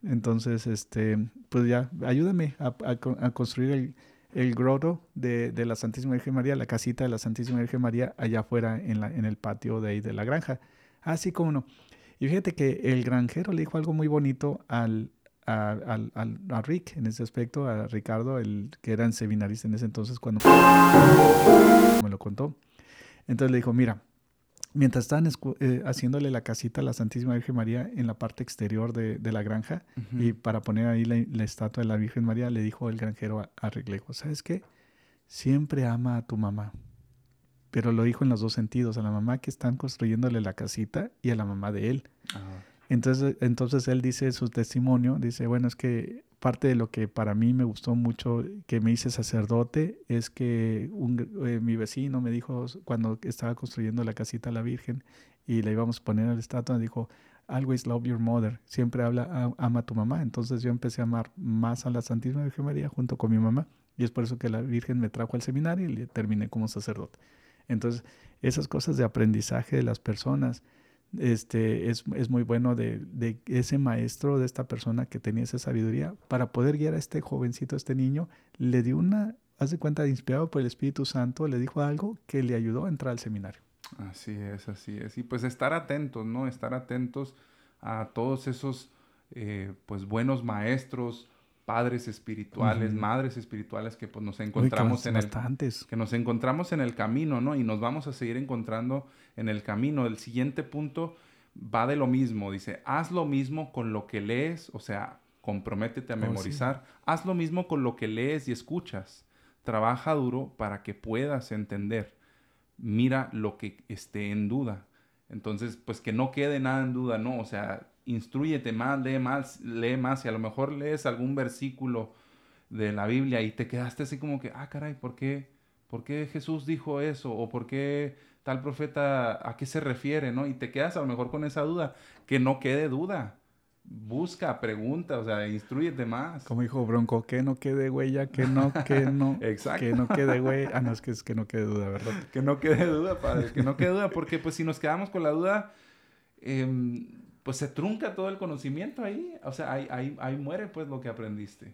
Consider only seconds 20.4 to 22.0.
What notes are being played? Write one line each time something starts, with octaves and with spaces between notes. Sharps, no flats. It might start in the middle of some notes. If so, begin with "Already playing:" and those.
F3 C#4 G#4 C6 G6 E7
C#2 F#2 D#3 F#3
A#4 G5
G#3 A#3 E4 F4